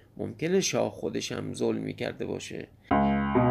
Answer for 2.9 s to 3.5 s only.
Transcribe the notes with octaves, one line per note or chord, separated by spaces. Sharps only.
C#2
B2